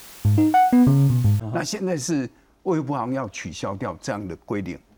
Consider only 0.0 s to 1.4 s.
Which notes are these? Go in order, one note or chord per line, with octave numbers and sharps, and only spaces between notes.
G#2
D#4
F#5
B3
C#3
B2
G#2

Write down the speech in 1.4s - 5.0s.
那现在是卫生部好像要取消掉这样的规定，